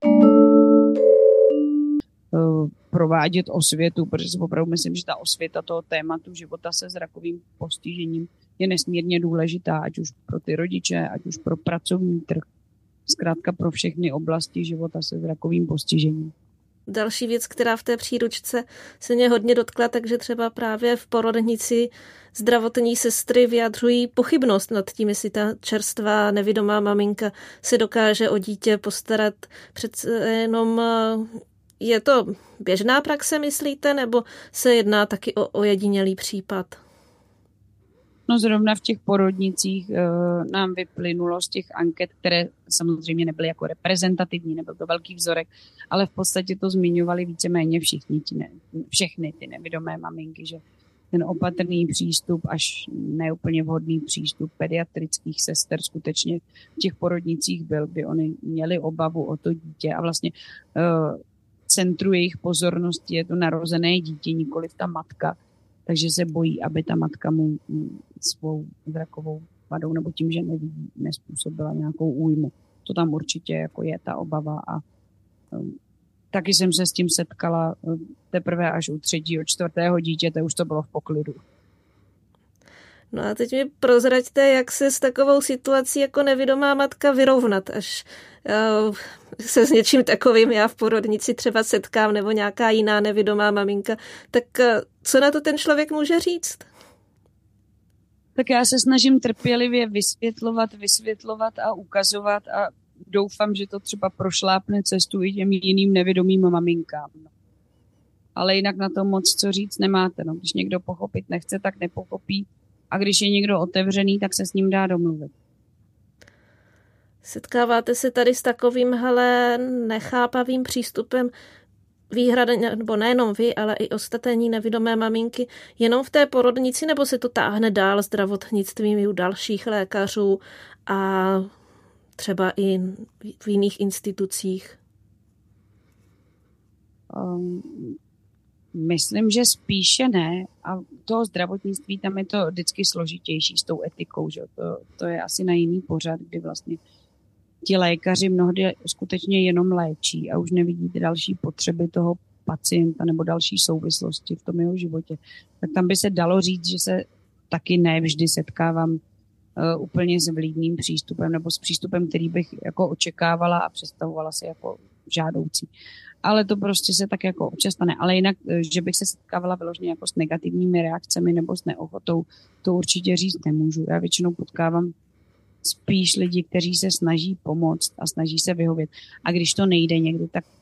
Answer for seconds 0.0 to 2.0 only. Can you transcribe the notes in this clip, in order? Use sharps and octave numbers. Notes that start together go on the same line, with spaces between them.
G#3 A#3 D4 D5
A3 D4 A4 C#5 E6
A4 C5 C#5
D4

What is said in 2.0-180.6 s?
uh, provádět osvětu, protože si opravdu myslím, že ta osvěta toho tématu života se zrakovým postižením je nesmírně důležitá, ať už pro ty rodiče, ať už pro pracovní trh, zkrátka pro všechny oblasti života se zrakovým postižením. Další věc, která v té příručce se mě hodně dotkla, takže třeba právě v porodnici zdravotní sestry vyjadřují pochybnost nad tím, jestli ta čerstvá nevidomá maminka se dokáže o dítě postarat. Přece jenom eh, je to běžná praxe, myslíte, nebo se jedná taky o ojedinělý případ? No zrovna v těch porodnicích e, nám vyplynulo z těch anket, které samozřejmě nebyly jako reprezentativní, nebyl to velký vzorek, ale v podstatě to zmiňovali víceméně všichni, ty ne, všechny ty nevidomé maminky, že ten opatrný přístup, až neúplně vhodný přístup pediatrických sester skutečně v těch porodnicích byl, by oni měli obavu o to dítě a vlastně uh, centru jejich pozornosti je to narozené dítě, nikoli ta matka, takže se bojí, aby ta matka mu svou zrakovou vadou nebo tím, že nevidí, nespůsobila nějakou újmu. To tam určitě jako je ta obava a um, taky jsem se s tím setkala um, teprve až u třetího, čtvrtého dítěte, už to bylo v poklidu. No a teď mi prozraďte, jak se s takovou situací jako nevidomá matka vyrovnat, až uh, se s něčím takovým já v porodnici třeba setkám, nebo nějaká jiná nevidomá maminka. Tak uh, co na to ten člověk může říct? Tak já se snažím trpělivě vysvětlovat, vysvětlovat a ukazovat a doufám, že to třeba prošlápne cestu i těm jiným nevědomým maminkám. Ale jinak na to moc co říct nemáte. No. Když někdo pochopit nechce, tak nepochopí a když je někdo otevřený, tak se s ním dá domluvit. Setkáváte se tady s takovým hele, nechápavým přístupem výhrada, nebo nejenom vy, ale i ostatní nevidomé maminky, jenom v té porodnici, nebo se to táhne dál zdravotnictvím i u dalších lékařů a třeba i v jiných institucích? Um, Myslím, že spíše ne. A toho zdravotnictví tam je to vždycky složitější s tou etikou. Že? To, to je asi na jiný pořad, kdy vlastně ti lékaři mnohdy skutečně jenom léčí a už nevidí ty další potřeby toho pacienta nebo další souvislosti v tom jeho životě. Tak tam by se dalo říct, že se taky ne vždy setkávám uh, úplně s vlídným přístupem nebo s přístupem, který bych jako očekávala a představovala si jako žádoucí ale to prostě se tak jako občas stane. Ale jinak, eh, že bych se setkávala vyloženě jako s negativními reakcemi nebo s neochotou, to určitě říct nemůžu. Já většinou potkávám spíš lidi, kteří se snaží pomoct a snaží se vyhovět. A když to nejde někdy, tak,